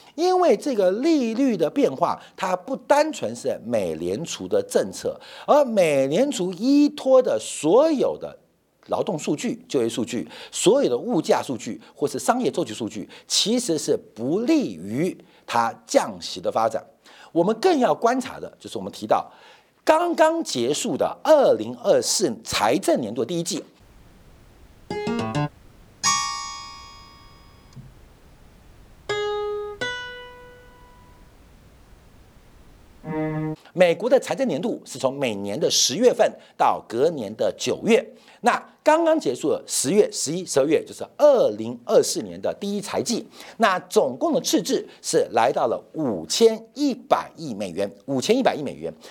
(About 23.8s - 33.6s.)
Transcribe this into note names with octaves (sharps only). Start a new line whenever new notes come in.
G#4
A#3
A2
D3
G#5 A#5 C#6 D6
G#4
B4
D#3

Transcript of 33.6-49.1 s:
美国的财政年度是从每年的十月份到隔年的九月，那刚刚结束了十月、十一、十二月，就是二零二四年的第一财季。那总共的赤字是来到了五千一百亿美元，五千一百亿美元，